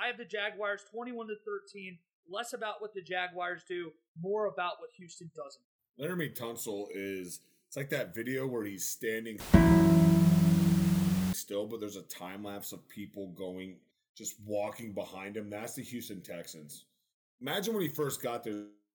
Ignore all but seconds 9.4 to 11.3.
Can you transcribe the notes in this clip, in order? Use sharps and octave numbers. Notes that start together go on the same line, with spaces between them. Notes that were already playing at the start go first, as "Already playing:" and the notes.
F#2 E3 E4